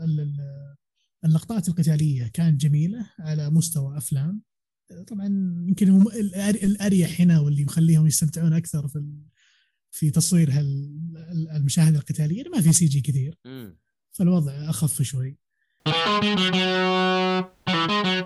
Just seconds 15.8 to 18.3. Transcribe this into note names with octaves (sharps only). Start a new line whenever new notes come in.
D#3
E3
G#3
G#3
F#3
F#3
F#3
E3
G#3
F#3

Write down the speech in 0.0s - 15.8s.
ال- ال- اللقطات القتالية كانت جميلة على مستوى أفلام طبعا يمكن هم الأريح هنا واللي يخليهم يستمتعون أكثر في في تصوير هال- المشاهد القتالية ما في سي جي كثير. فالوضع أخف شوي.